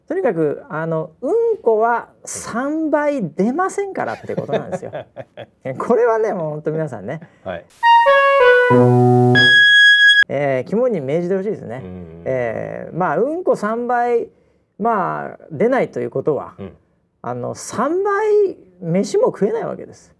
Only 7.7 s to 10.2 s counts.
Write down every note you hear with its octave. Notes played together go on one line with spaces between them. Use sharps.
A#5
C#5
B4
B2
G#6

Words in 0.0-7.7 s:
とにかくあのうんこは3倍出ませんからってことなんですよ。えこれはねもう本当皆さんね、はい。